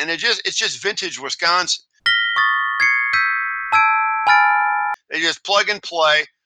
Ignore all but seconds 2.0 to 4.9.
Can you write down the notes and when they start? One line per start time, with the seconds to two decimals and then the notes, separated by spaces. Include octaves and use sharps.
2.06 F6 A#6 B6 G7
2.36 C#6 D#6 A6
2.80 G#6 C7 C#7
3.13 E6 G6 B6 D#7
3.72 A5 E6 G#6 D7
4.27 G#5 B5 F6 A6 D7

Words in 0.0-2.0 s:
And it just it's just vintage Wisconsin.